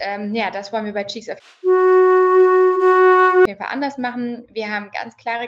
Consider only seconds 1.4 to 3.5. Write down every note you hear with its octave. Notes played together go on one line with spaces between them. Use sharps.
F#4
F#4